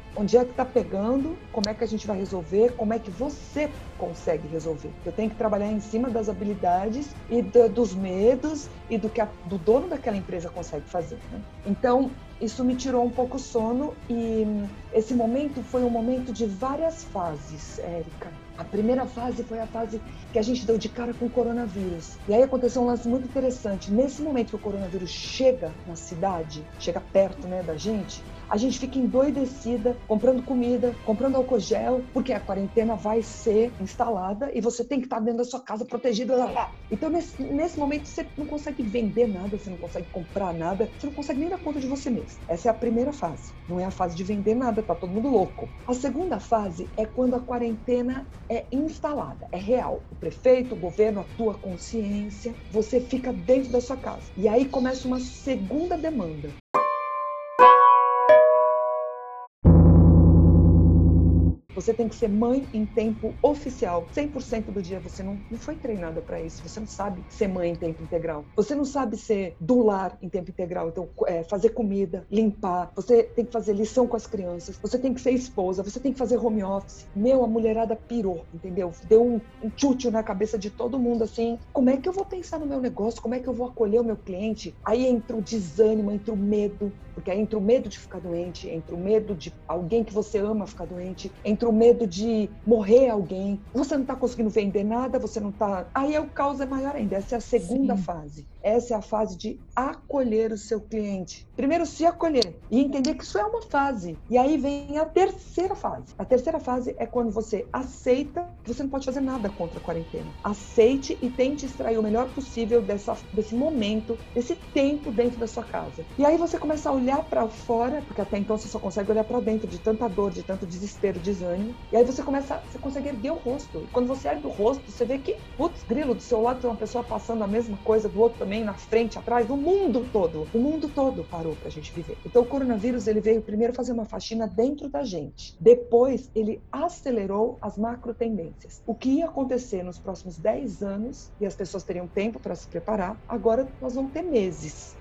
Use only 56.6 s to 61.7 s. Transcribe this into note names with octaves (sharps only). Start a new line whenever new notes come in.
D5 C6
B4 C#5 F#5
D#5
A#1 F2 E3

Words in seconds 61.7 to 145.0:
Você tem que ser mãe em tempo oficial. 100% do dia você não, não foi treinada para isso. Você não sabe ser mãe em tempo integral. Você não sabe ser do lar em tempo integral. Então, é, fazer comida, limpar. Você tem que fazer lição com as crianças. Você tem que ser esposa. Você tem que fazer home office. Meu, a mulherada pirou, entendeu? Deu um, um tchutchu na cabeça de todo mundo assim. Como é que eu vou pensar no meu negócio? Como é que eu vou acolher o meu cliente? Aí entra o desânimo, entra o medo. Porque aí entra o medo de ficar doente, entra o medo de alguém que você ama ficar doente, entra o medo de morrer alguém você não está conseguindo vender nada, você não está. Aí o caos é maior ainda. Essa é a segunda Sim. fase. Essa é a fase de acolher o seu cliente. Primeiro, se acolher e entender que isso é uma fase. E aí vem a terceira fase. A terceira fase é quando você aceita que você não pode fazer nada contra a quarentena. Aceite e tente extrair o melhor possível dessa, desse momento, desse tempo dentro da sua casa. E aí você começa a olhar para fora, porque até então você só consegue olhar para dentro de tanta dor, de tanto desespero, desânimo. E aí você começa, você consegue erguer erguer o rosto. E quando você ergue o rosto, você vê que, putz, grilo, do seu lado tem uma pessoa passando a mesma coisa, do outro também, na frente, atrás, do mundo todo. O mundo todo parou pra gente viver. Então o coronavírus, ele veio primeiro fazer uma faxina dentro da gente. Depois, ele acelerou as macro tendências. O que ia acontecer nos próximos 10 anos, e as pessoas teriam tempo para se preparar, agora nós vamos ter meses.